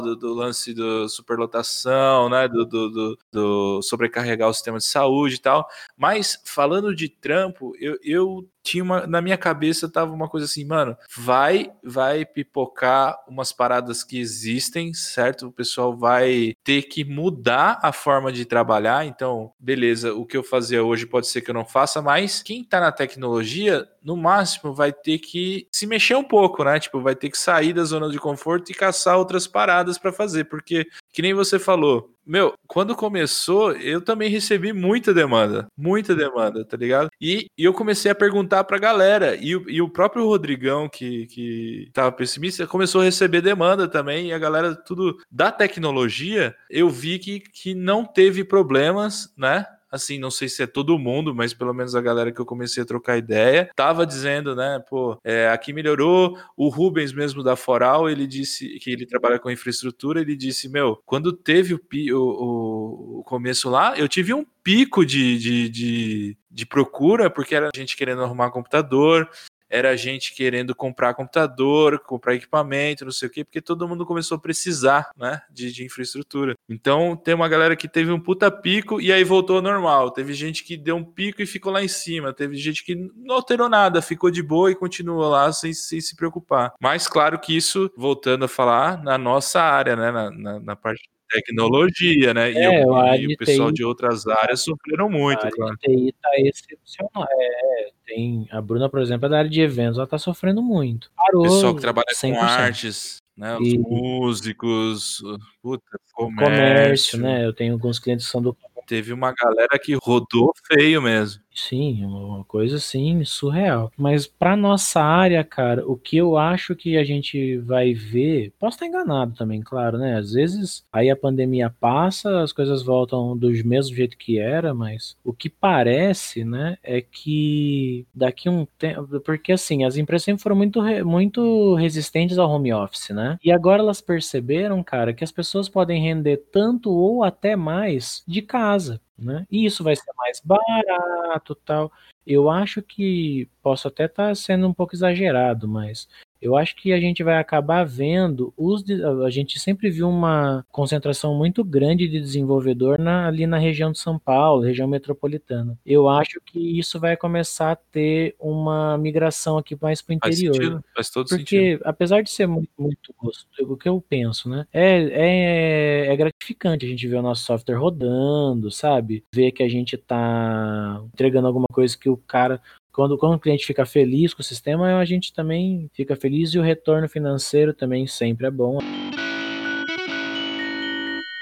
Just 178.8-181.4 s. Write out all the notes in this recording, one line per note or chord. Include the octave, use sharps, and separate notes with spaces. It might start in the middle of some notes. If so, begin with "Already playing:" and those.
Already playing: B3 D4
G7
D4
C#4 E4 F#6
F#7
F#6
E4 C#7
F#4
C#4 E4 F#6
F#7
A#6
G7
A#6